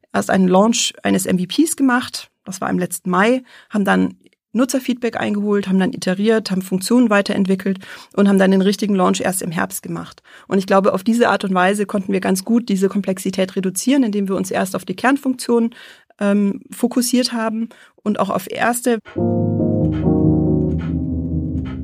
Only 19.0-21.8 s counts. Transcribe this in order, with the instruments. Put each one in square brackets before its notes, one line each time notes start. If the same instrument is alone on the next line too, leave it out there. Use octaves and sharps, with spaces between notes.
[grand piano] G#2 F3 A#3
G#1
G#2 F3 A#3
D#2
D#3 F#3 A#3 C#4
D#2
D#3 F#3 A#3 C#4
E2
C3 D#3
E2
C3 D#3
C2